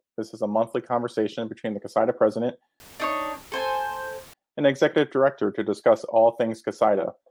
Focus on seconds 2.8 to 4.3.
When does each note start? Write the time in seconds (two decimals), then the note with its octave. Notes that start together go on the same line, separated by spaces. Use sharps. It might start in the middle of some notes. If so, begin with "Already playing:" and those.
3.00 D4 D#4 C#5
3.52 A4 C5 G#5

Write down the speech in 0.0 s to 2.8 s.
This is a monthly conversation between the CoSIDA president